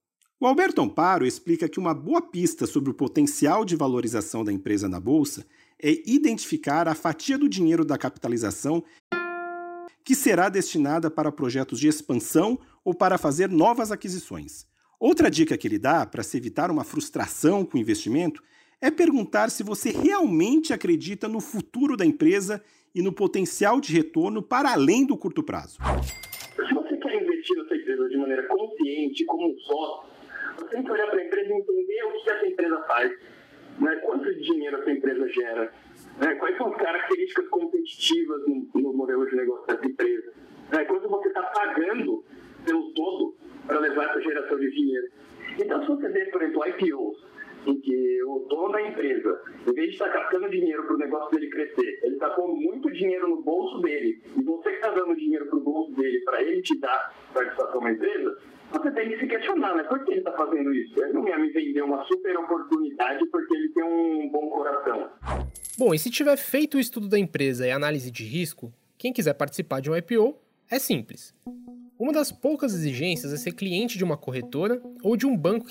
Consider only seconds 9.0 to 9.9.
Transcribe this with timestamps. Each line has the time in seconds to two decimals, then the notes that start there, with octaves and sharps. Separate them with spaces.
9.12 F4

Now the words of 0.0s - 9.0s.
O Alberto Amparo explica que uma boa pista sobre o potencial de valorização da empresa na bolsa é identificar a fatia do dinheiro da capitalização